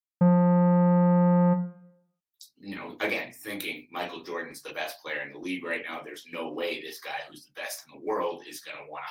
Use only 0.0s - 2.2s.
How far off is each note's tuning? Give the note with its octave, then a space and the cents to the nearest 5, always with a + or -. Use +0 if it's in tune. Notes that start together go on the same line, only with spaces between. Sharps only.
F3 +20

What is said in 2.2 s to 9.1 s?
you know, again, thinking Michael Jordan's the best player in the league right now, there's no way this guy who's the best in the world is going to want to